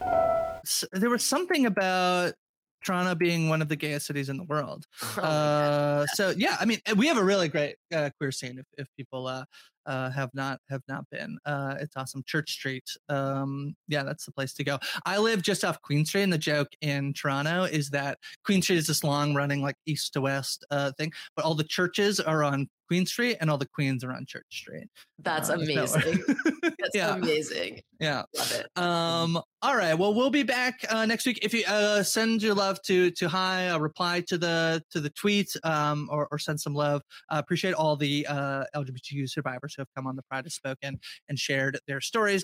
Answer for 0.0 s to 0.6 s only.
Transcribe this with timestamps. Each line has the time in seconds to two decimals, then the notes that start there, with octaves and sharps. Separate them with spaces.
0.01 F#5
0.07 F5
0.13 E5